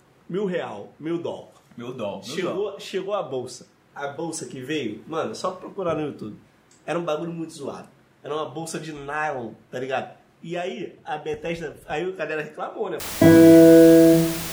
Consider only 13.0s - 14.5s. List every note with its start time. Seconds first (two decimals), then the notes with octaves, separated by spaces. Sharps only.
13.21 E3 E4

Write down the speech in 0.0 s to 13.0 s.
mil real, mil dólar. Meu dó. Meu dó. Chegou, chegou a bolsa. A bolsa que veio, mano, só procurar no YouTube. Era um bagulho muito zoado. Era uma bolsa de nylon, tá ligado? E aí, a Bethesda, aí a galera reclamou, né?